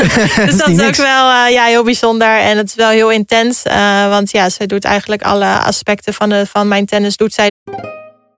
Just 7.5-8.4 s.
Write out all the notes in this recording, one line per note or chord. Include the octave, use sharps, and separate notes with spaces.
G4
G5
F5
D#5